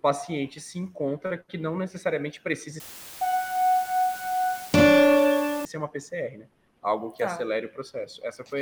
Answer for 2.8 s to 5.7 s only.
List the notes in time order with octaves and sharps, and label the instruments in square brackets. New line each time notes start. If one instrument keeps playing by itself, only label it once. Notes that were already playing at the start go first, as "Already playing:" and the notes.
[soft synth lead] F#5
[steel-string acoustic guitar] D4 [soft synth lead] C#5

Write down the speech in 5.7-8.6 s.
ser uma PCR, né? Algo que tá. acelere o processo. Essa foi